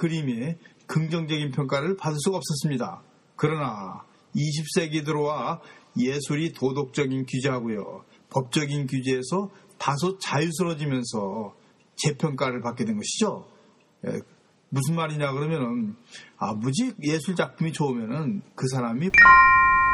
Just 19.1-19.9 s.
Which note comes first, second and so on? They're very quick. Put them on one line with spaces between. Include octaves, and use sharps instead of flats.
D7 A#6 F6 C6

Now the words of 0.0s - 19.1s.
그림이 긍정적인 평가를 받을 수가 없었습니다. 그러나 20세기 들어와 예술이 도덕적인 규제하고요. 법적인 규제에서 다소 자유스러워지면서 재평가를 받게 된 것이죠. 예, 무슨 말이냐 그러면은 아 무지 예술 작품이 좋으면은 그 사람이